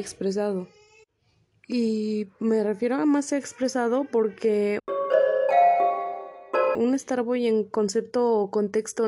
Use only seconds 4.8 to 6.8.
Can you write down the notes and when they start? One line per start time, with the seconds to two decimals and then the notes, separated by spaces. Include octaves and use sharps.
4.88 G4 C#5
5.10 C5 C#5 D#5
5.49 F5 G5 A5
5.80 G4
6.53 F#4 A#4 C5 D5 A5